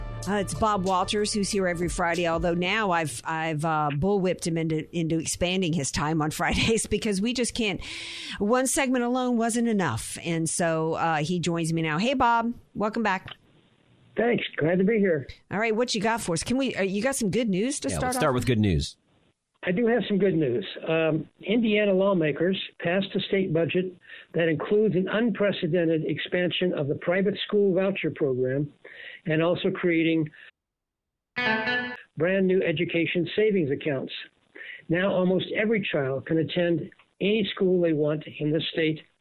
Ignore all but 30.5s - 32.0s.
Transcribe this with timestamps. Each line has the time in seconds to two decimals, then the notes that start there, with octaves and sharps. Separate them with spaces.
31.38 B3
31.46 A3
31.67 B3